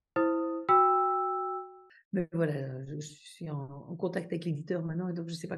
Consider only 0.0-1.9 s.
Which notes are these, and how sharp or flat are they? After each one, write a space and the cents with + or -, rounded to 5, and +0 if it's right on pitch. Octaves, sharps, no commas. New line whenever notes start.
E4 +0 C5 -5 D#6 +0
F#4 +0 G5 +25 E6 +0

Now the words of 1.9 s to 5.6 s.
mais voilà, je, suis en, contact avec l'éditeur maintenant, et donc je ne sais pas